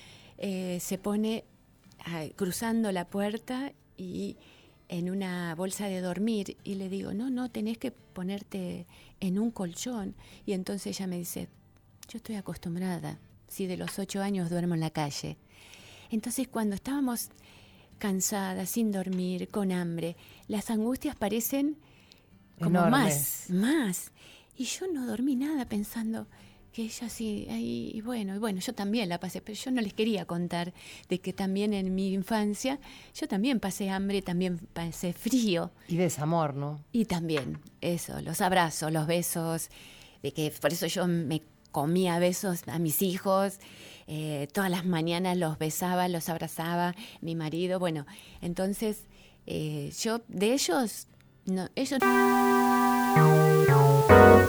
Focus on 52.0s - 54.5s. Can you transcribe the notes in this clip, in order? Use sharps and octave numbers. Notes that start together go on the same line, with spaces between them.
B3 G4
D#3
C#3 A4
C2 F#2 G#3 B3 F#4 A#4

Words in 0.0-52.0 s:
eh, se pone ah, cruzando la puerta y en una bolsa de dormir y le digo, no, no, tenés que ponerte en un colchón. Y entonces ella me dice, yo estoy acostumbrada, si de los ocho años duermo en la calle. Entonces cuando estábamos cansadas, sin dormir, con hambre, las angustias parecen como más, más. Y yo no dormí nada pensando que ella sí, ahí, y bueno, y bueno, yo también la pasé, pero yo no les quería contar de que también en mi infancia yo también pasé hambre, también pasé frío. Y desamor, ¿no? Y también, eso, los abrazos, los besos, de que por eso yo me comía besos a mis hijos, eh, todas las mañanas los besaba, los abrazaba, mi marido, bueno, entonces eh, yo, de ellos, no, ellos